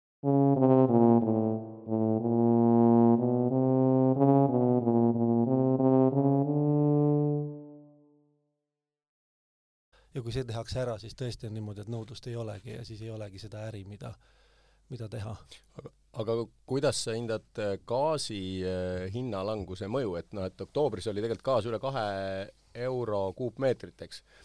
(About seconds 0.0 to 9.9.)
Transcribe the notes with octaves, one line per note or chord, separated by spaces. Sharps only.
C#3
C3
A#2
A2
A2
A#2
B2
C3
C#3
B2
A#2
A#2
C3
C3
C#3
D3